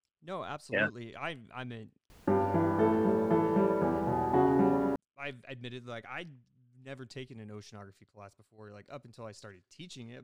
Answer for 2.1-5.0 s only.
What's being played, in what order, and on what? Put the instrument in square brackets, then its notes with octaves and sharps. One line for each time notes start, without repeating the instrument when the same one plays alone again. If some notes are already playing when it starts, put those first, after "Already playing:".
[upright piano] G2 G4
E3
A2 A4
G3
E3 A4
G3
E2
B2
C#3 F#4
G3